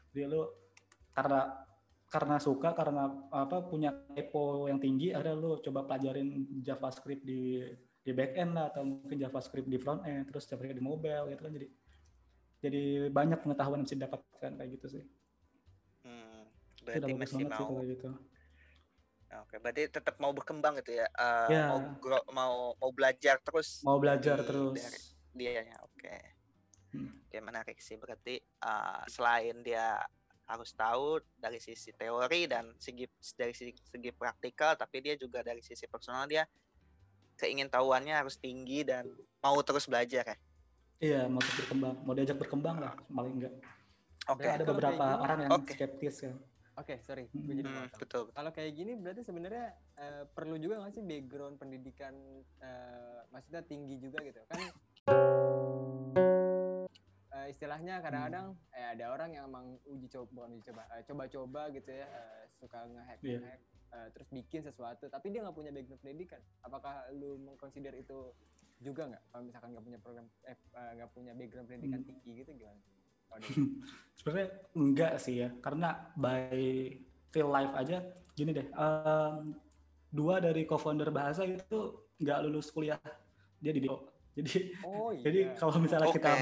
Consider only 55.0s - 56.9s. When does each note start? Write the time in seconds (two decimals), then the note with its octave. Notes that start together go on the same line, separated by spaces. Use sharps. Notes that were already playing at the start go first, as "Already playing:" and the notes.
55.08 C3 C#4
56.16 F#3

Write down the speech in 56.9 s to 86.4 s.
eh, istilahnya kadang-kadang Hmm. eh, ada orang yang emang uji coba bukan uji coba eh, coba-coba gitu ya eh, suka ngehack Iya. ngehack eh, terus bikin sesuatu tapi dia nggak punya background pendidikan apakah lu mengconsider itu juga nggak kalau misalkan nggak punya program eh eh, nggak punya background pendidikan Hmm. tinggi gitu gimana? Sebenarnya enggak sih ya, karena by real life aja gini deh. em, dua dari co-founder bahasa itu nggak lulus kuliah, dia di. Jadi oh iya. jadi kalau misalnya kita Oke.